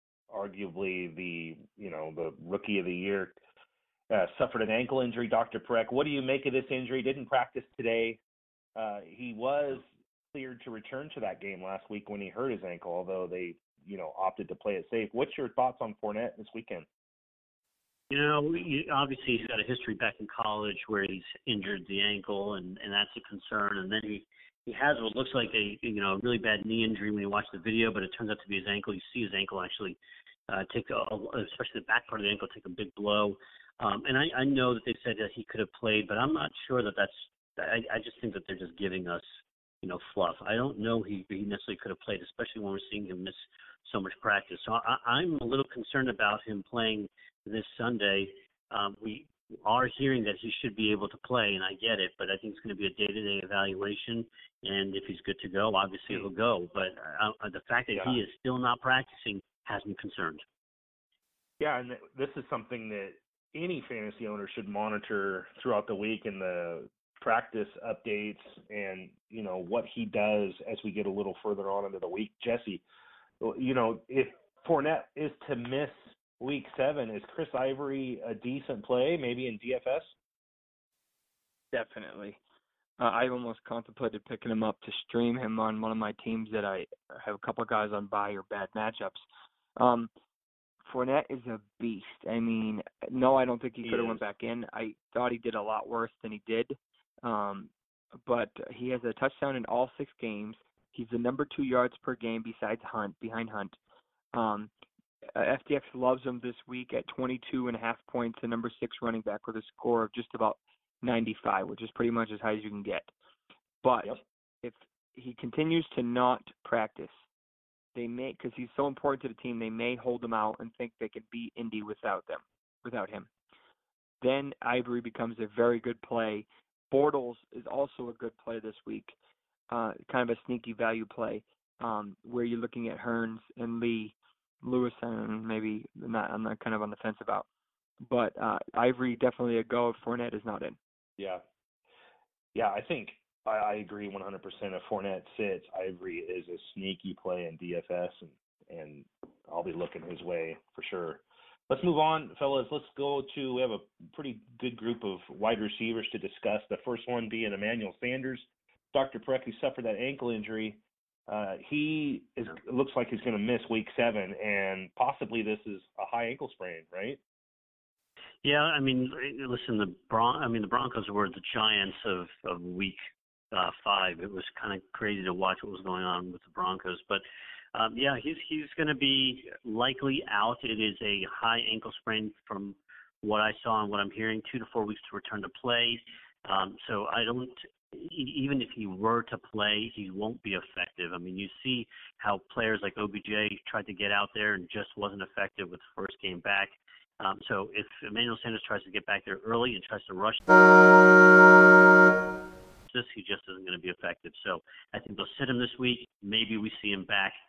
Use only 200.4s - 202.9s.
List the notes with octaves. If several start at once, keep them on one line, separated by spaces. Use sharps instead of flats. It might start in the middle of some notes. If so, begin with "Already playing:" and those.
F#3 D#4 A#4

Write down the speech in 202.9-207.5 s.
this, he just isn't going to be effective. So I think they'll sit him this week. Maybe we see him back